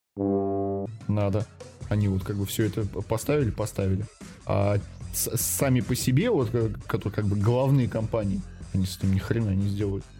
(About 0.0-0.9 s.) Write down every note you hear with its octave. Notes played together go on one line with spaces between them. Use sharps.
G2